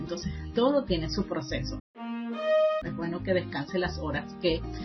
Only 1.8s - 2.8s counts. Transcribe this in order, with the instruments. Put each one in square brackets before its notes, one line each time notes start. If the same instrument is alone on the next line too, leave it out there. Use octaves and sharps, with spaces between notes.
[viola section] A#3
D#5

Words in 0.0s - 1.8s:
Entonces, todo tiene su proceso.